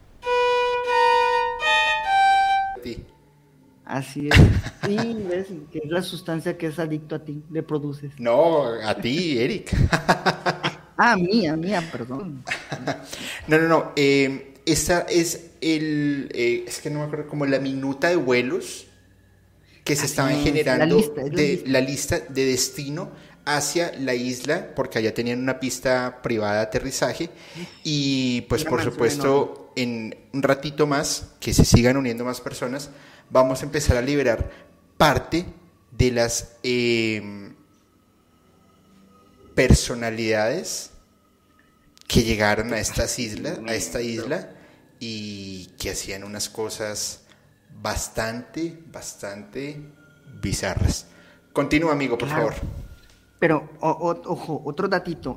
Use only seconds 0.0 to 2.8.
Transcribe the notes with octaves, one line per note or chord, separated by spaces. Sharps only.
B4
B4 A#5
D#5 A5
G5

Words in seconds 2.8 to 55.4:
a ti. Así es. Sí, ves, que es la sustancia que es adicto a ti, le produces. No, a ti, Eric. ah, mía, mía, perdón. No, no, no. Eh, esa es el, eh, es que no me acuerdo, como la minuta de vuelos que se estaban generando de la lista de destino hacia la isla, porque allá tenían una pista privada de aterrizaje. Y pues por supuesto en un ratito más, que se sigan uniendo más personas, vamos a empezar a liberar parte de las em, personalidades que llegaron a estas islas, a esta isla y que hacían unas cosas bastante, bastante bizarras. Continúa, amigo, por favor. Pero, ojo, otro datito